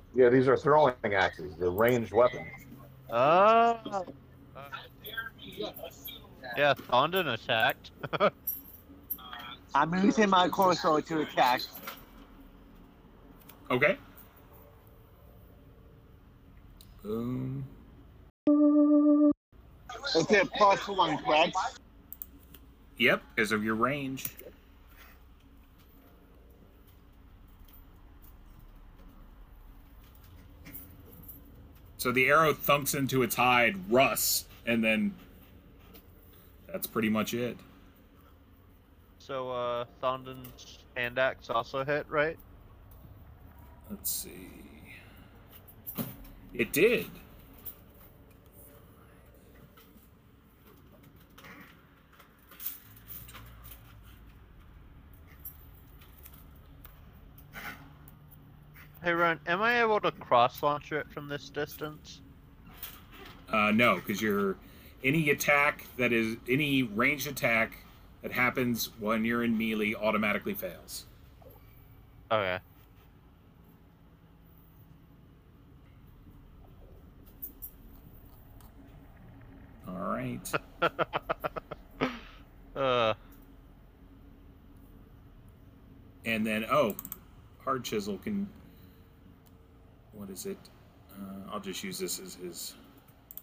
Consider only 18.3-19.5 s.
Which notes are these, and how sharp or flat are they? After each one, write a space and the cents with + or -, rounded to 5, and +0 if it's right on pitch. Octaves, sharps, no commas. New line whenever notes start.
D4 +10